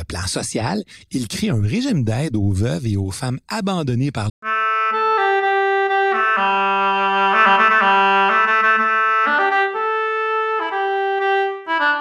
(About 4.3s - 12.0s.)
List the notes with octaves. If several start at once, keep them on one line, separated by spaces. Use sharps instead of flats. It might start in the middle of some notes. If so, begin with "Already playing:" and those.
A3
A4
G4
G4
G4
A3
G3
A3
G3
A3
A3
G3
A3
A3
A3
A3
D4
G4
G4
A4
E4
G4
G4
E4
D4